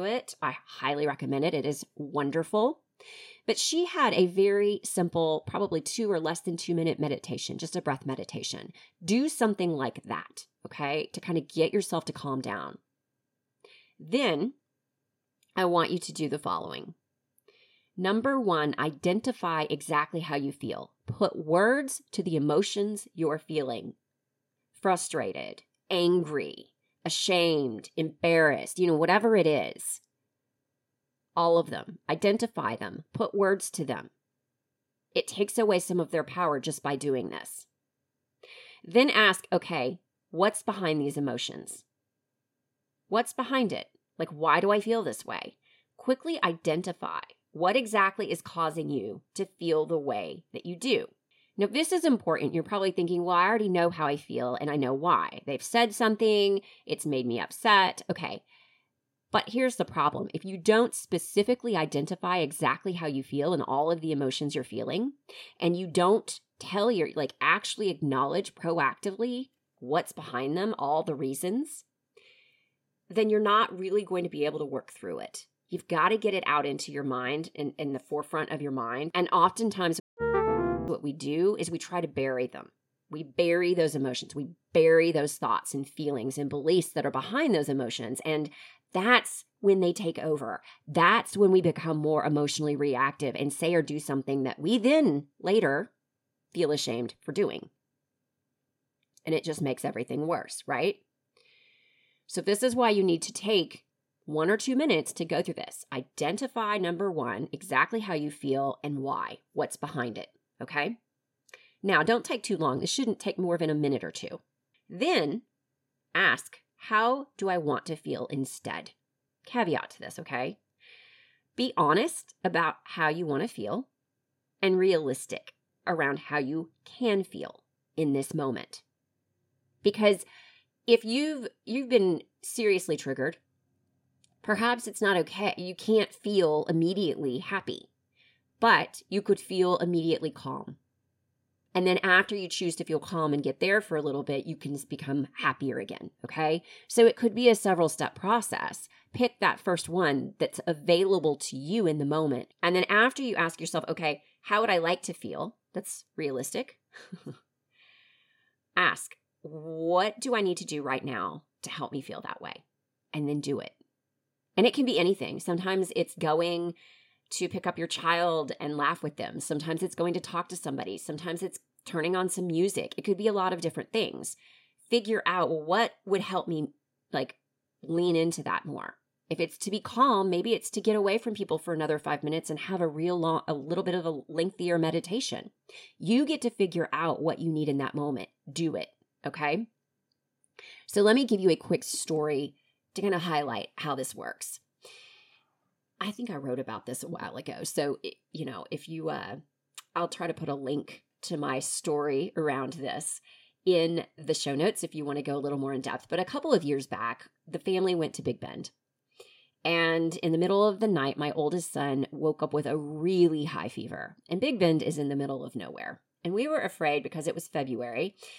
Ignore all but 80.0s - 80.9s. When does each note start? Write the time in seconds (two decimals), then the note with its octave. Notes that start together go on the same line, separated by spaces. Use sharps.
80.20 D2 A#4
80.34 G4
80.37 A4
80.47 C3 E3 A#3
80.55 F4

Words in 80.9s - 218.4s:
what we do is we try to bury them. We bury those emotions. We bury those thoughts and feelings and beliefs that are behind those emotions. And that's when they take over. That's when we become more emotionally reactive and say or do something that we then later feel ashamed for doing. And it just makes everything worse, right? So, this is why you need to take one or two minutes to go through this. Identify number one, exactly how you feel and why, what's behind it. Okay. Now, don't take too long. This shouldn't take more than a minute or two. Then ask, how do I want to feel instead? Caveat to this, okay? Be honest about how you want to feel and realistic around how you can feel in this moment. Because if you've you've been seriously triggered, perhaps it's not okay. You can't feel immediately happy, but you could feel immediately calm and then after you choose to feel calm and get there for a little bit, you can become happier again. Okay. So it could be a several step process. Pick that first one that's available to you in the moment. And then after you ask yourself, okay, how would I like to feel? That's realistic. ask, what do I need to do right now to help me feel that way? And then do it. And it can be anything. Sometimes it's going to pick up your child and laugh with them. Sometimes it's going to talk to somebody. Sometimes it's turning on some music. It could be a lot of different things. Figure out what would help me like lean into that more. If it's to be calm, maybe it's to get away from people for another five minutes and have a real long, a little bit of a lengthier meditation. You get to figure out what you need in that moment. Do it. Okay. So let me give you a quick story to kind of highlight how this works. I think I wrote about this a while ago. So, you know, if you, uh, I'll try to put a link to my story around this in the show notes if you want to go a little more in depth. But a couple of years back, the family went to Big Bend. And in the middle of the night, my oldest son woke up with a really high fever. And Big Bend is in the middle of nowhere. And we were afraid because it was February